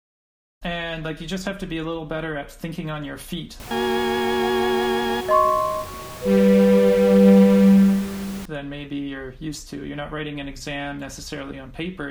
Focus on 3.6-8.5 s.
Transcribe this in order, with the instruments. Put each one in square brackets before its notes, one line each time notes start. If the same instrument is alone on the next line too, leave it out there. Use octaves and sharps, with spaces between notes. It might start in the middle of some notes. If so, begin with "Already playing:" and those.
[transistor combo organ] A#3 G#5 [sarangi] F#4
[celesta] D#5 C6 C#6
[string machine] G3 [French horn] B4